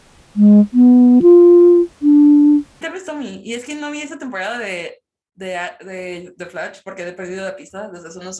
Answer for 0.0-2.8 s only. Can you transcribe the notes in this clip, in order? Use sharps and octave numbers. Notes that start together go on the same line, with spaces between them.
G#3
B3
F4
D4